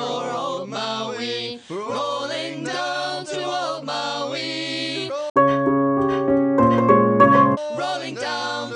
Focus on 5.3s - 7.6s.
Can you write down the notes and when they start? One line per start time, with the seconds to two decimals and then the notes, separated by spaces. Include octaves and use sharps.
5.36 C#3 C#5
5.67 C#3
5.97 G4
6.28 C#4
6.58 A#2 C5
6.78 C5
6.88 G#3 C#5
7.20 C#3 C#5
7.35 C5